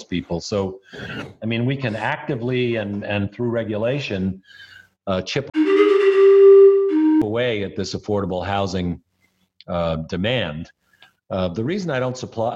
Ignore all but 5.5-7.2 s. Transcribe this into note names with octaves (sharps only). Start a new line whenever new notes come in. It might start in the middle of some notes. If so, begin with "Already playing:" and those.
D#4
G4
G#4
G4
G4
G4
D#4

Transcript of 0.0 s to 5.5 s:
people. So, I mean, we can actively and, and through regulation uh, chip